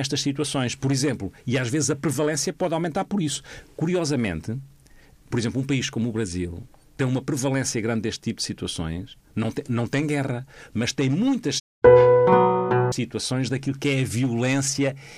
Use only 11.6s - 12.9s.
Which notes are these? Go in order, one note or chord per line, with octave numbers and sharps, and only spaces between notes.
B2 B4
F#3
B3
B2